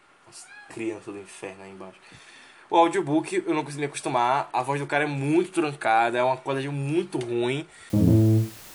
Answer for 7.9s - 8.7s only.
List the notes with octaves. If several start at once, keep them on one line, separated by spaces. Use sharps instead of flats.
G#2
F2
A2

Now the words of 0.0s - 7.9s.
Nossa, criança do inferno aí embaixo. O audiobook eu não consegui me acostumar. A voz do cara é muito trancada, é uma qualidade muito ruim.